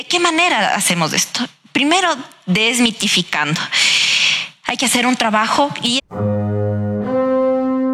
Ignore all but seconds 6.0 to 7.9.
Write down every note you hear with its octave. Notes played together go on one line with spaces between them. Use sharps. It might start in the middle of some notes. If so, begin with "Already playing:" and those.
G#2
C4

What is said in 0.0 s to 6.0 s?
qué manera hacemos esto? Primero, desmitificando. Hay que hacer un trabajo y